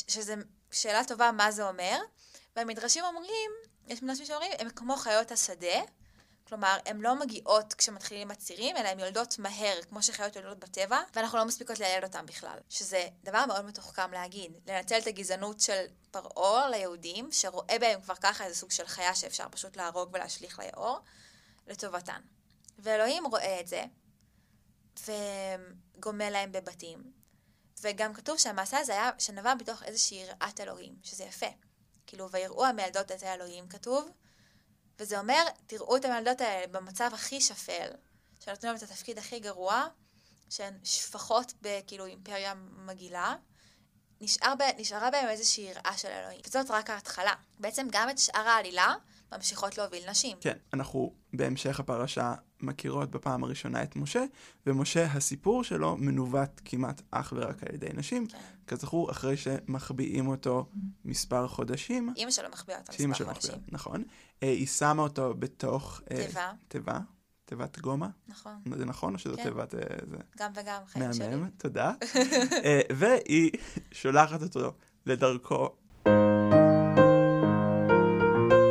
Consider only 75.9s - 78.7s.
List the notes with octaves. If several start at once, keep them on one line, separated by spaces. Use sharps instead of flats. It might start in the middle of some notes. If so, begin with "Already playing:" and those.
G#2 C5
D#3 D#5
D#3 C5
G#2
F3 A#4
A#4
A#2
C5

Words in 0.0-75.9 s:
שזה שאלה טובה מה זה אומר, והמדרשים אומרים, יש מדרשים שאומרים, הן כמו חיות השדה, כלומר, הן לא מגיעות כשמתחילים הצירים, אלא הן יולדות מהר, כמו שחיות יולדות בטבע, ואנחנו לא מספיקות לילד אותן בכלל. שזה דבר מאוד מתוחכם להגיד. לנצל את הגזענות של פרעה ליהודים, שרואה בהם כבר ככה איזה סוג של חיה שאפשר פשוט להרוג ולהשליך ליאור, לטובתן. ואלוהים רואה את זה, וגומל להם בבתים. וגם כתוב שהמעשה הזה היה שנבע בתוך איזושהי יראת אלוהים, שזה יפה. כאילו, ויראו המילדות את האלוהים, כתוב, וזה אומר, תראו את המילדות האלה במצב הכי שפל, שנותנים להם את התפקיד הכי גרוע, שהן שפחות בכאילו אימפריה מגעילה, נשאר ב, נשארה בהם איזושהי יראה של אלוהים. וזאת רק ההתחלה. בעצם גם את שאר העלילה ממשיכות להוביל נשים. כן, אנחנו בהמשך הפרשה מכירות בפעם הראשונה את משה, ומשה, הסיפור שלו מנווט כמעט אך ורק על ידי נשים. כן. כזכור, אחרי שמחביאים אותו מספר חודשים, אימא שלו מחביאה שאימא מספר חודשים. מחביאה, נכון, אה, היא שמה אותו בתוך... אה, תיבה, תיבה, תיבת גומה, נכון. זה נכון או שזו כן. תיבת... אה, זה? גם וגם, חיים שלי. מהמם, תודה. והיא שולחת אותו לדרכו